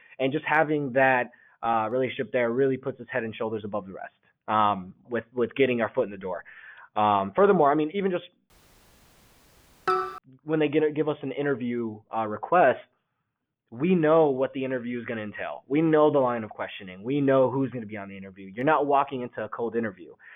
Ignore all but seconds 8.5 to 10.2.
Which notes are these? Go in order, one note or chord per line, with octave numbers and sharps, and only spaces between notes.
F#4 D6 E6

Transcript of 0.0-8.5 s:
And just having that uh, relationship there really puts us head and shoulders above the rest um, with with getting our foot in the door. Um, furthermore, I mean, even just